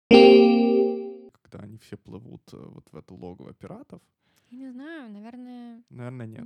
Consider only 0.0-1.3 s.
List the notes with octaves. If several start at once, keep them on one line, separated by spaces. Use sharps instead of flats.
A#3 C4 G4